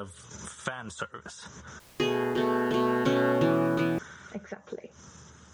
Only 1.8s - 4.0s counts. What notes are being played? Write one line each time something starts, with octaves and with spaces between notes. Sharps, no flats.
B2 A3 G#4
B2 A3
B2 A3
B2 A3 C#4
E3 B3
E3 B3